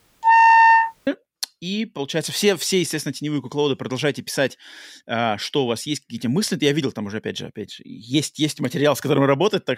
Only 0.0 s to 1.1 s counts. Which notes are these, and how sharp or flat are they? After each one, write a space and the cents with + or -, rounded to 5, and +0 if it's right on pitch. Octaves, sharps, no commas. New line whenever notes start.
A#5 -45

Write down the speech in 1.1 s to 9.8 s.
И получается, все, все, естественно, теневые кукловоды продолжайте писать, а, что у вас есть, какие-то мысли. Я видел там уже, опять же, опять же, есть, есть материал, с которым работать, так